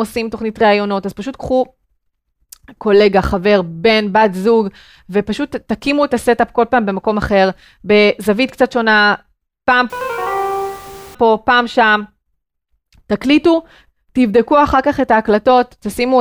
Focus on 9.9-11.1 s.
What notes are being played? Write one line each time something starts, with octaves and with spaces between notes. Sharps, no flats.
B4
C5
A#4
F#4
G4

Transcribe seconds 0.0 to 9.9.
עושים תוכנית ראיונות, אז פשוט קחו קולגה, חבר, בן, בת זוג, ופשוט תקימו את ה setup כל פעם במקום אחר, בזווית קצת שונה, פעם